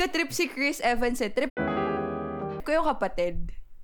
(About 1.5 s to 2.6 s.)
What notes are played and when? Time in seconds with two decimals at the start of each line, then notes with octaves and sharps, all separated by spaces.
1.57 E2 D#3 G#3 C#4 E4 B4
1.67 G#4
1.77 G4
1.87 G#4
1.97 G4
2.39 D#3 G3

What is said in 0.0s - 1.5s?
ko trip si Chris Evans eh. Trip